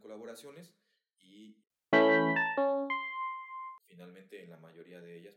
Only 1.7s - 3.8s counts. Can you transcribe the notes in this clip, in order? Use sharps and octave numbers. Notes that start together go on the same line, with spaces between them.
E3 A3 C#4 B5 G6 B6
A5 A#5
C#4
C6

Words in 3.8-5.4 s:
finalmente en la mayoría de ellas,